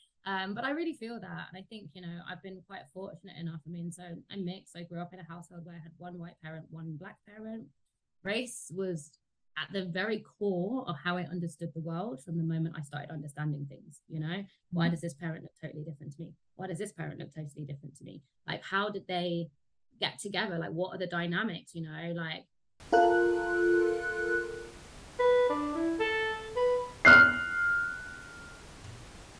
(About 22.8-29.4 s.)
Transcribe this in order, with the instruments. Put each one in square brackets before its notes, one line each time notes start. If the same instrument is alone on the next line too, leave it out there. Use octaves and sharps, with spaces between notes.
[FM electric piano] F4 A4 A#4 F#6
[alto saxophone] B4
D4
E4
A4
B4
[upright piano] F6 F#6 C7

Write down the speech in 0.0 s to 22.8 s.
Um, but I really feel that. And I think, you know, I've been quite fortunate enough. I mean, so I'm mixed. I grew up in a household where I had one white parent, one black parent race was at the very core of how I understood the world from the moment I started understanding things. You know, why mm-hmm. does this parent look totally different to me? Why does this parent look totally different to me? Like, how did they get together? Like, what are the dynamics? You know, like,